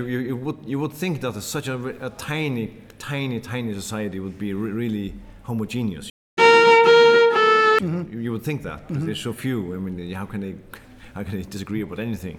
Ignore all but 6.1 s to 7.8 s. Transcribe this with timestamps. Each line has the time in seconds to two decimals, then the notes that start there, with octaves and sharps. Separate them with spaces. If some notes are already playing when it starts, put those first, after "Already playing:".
6.38 A#4
6.85 A#4
7.32 A4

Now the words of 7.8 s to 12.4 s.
You, know? Mm-hmm. you, would think that. But mm-hmm. There's so few. I mean, how can they, how can they disagree about anything?